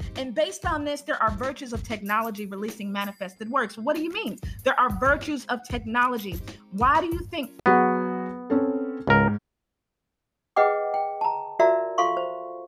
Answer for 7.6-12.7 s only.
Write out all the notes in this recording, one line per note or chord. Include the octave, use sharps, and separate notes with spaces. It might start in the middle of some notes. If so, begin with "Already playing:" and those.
F#3 B3 F#4 G#4
C4 C#4 A4
C#2 G#2 A#4
G#4 B4 D#5 F#5 G5 D6
G5
A5 A#5
F4 F#4 A#4 D5 E5 A#5
F4 A4 F5 C6 C#6
C5